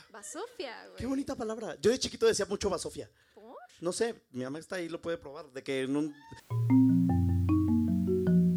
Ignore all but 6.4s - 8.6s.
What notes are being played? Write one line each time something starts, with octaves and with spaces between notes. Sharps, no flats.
A#2
C4
F3
F#2
F#2
D#4
A#3
F#3
F#4
F3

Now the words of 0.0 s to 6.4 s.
Basofia, güey. Qué bonita palabra. Yo de chiquito decía mucho Basofia. ¿Por? No sé, mi mamá está ahí, lo puede probar. De que en un-